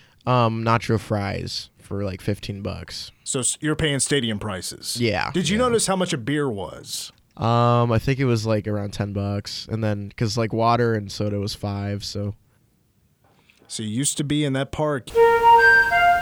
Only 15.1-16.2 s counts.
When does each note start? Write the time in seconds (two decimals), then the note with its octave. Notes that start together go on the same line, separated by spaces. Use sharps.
15.14 A#4
15.42 A#5
15.58 G6
15.91 F5